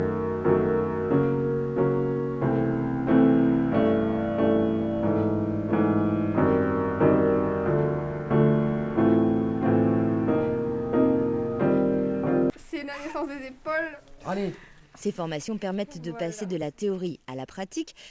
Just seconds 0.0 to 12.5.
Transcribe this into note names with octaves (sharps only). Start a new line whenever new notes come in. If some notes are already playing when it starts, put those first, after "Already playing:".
Already playing: F#2 D#3 F#3 A3
F#2 D#3 F#3 A3
C#3 F#3 A#3 C#4
C#3 F#3 A#3 C#4
C2 C3 E3 A3 C4
C2 C3 E3 A3 C4
G2 E3 A3 C#4
G2 E3 A3 C#4
G#2 E3 A3
G#2 E3 A3
F#2 D#3 G3 C4 D#4
F#2 D#3 G3 C4 D#4
D2 D3 F3 A3
D2 D3 F3 A3
A2 E3 A3 C4 F4
A2 E3 A3 C4 F4
F2 C3 F3 A#3 D#4
F2 C3 F3 A#3 D#4
D#3 G3 C4 F4
D#3 G3 C4 F4